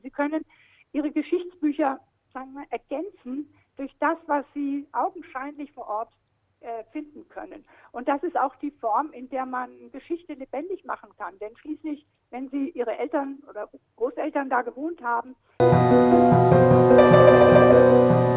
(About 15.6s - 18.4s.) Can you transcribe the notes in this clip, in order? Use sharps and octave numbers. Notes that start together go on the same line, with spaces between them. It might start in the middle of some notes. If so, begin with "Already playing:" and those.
Already playing: B2 B3 F4
B2
B3
B3 F4
B2
B2 C5
B2
B3 C5
D5
C5
B2 D5
C5
D5
B3 C5
D5
C5
B2 D5
C5
B3 D5
C5
B3
B2